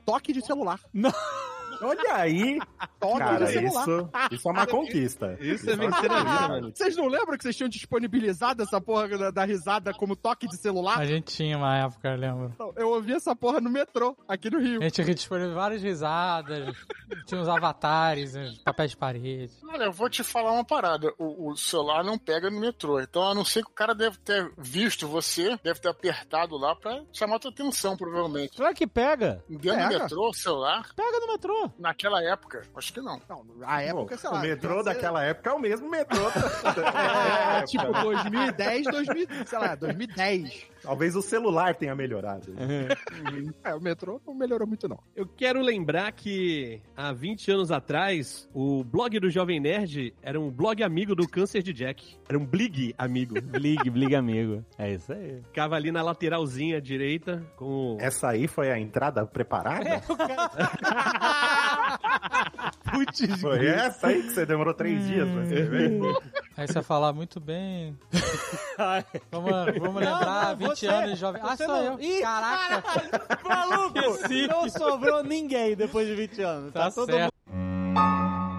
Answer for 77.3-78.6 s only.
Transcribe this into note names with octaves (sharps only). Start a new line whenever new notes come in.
F#2
A5 C#6 D#6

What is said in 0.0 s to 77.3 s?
Toque de celular. Olha aí, Toque cara, de celular. isso, isso é uma conquista. Isso é vencer a vida, mano. Vocês não lembram que vocês tinham disponibilizado essa porra da, da risada como toque de celular? A gente tinha uma época, eu lembro. Eu ouvi essa porra no metrô, aqui no Rio. A gente disponibilizou várias risadas, tinha uns avatares, uns papéis de parede. Olha, eu vou te falar uma parada. O, o celular não pega no metrô. Então, a não ser que o cara deve ter visto você, deve ter apertado lá pra chamar tua atenção, provavelmente. Será que pega? Dentro do Pega. metrô, o celular, Pega no metrô. Naquela época, acho que não. Não, a época, sei lá. o metrô devia ser- daquela época é o mesmo metrô. É, tipo 2010, 2000, sei lá, 2010. Talvez o celular tenha melhorado. É, o metrô não melhorou muito, não. Eu quero lembrar que há 20 anos atrás, o blog do Jovem Nerd era um blog amigo do Câncer de Jack. Era um blig amigo. Blig, blig amigo. É isso aí. Ficava ali na lateralzinha direita com o... Essa aí foi a entrada preparada? Putz, Foi essa aí que você demorou três dias pra escrever? Aí você vai falar muito bem. Vamos, vamos lembrar, não, 20 você- anos jovem. Ah, você sou não- eu. Ih, Caraca, Maluco! Esqueci. Não sobrou ninguém depois de 20 anos. tá, Tá, todo certo.